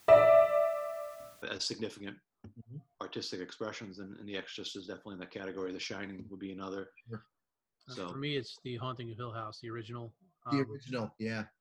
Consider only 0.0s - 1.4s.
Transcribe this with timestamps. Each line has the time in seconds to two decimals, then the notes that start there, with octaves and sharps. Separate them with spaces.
0.08 D5 E5